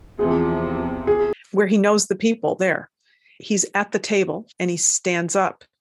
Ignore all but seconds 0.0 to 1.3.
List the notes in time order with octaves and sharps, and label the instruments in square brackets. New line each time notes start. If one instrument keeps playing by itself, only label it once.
[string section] E2 C3 F3 [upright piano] G#4
[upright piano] G#4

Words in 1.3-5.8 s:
where he knows the people there he's at the table and he stands up